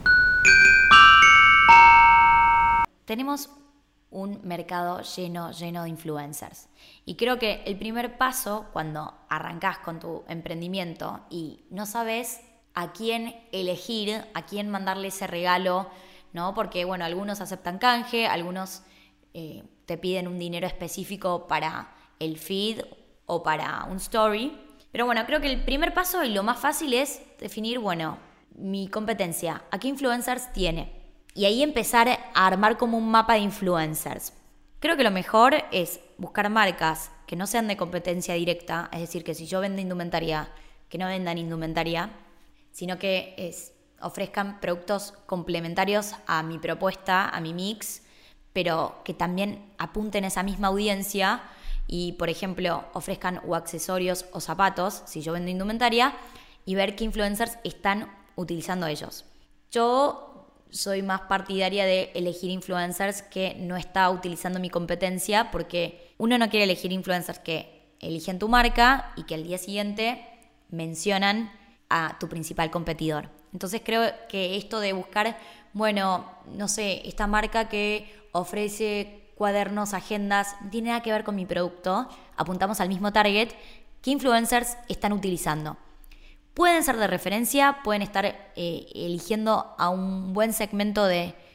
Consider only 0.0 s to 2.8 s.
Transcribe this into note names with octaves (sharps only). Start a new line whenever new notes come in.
F#6
G6 D7 D#7
G6 D#7
D6 E6 G6 F7 F#7
C#7
A#5 C#7 E7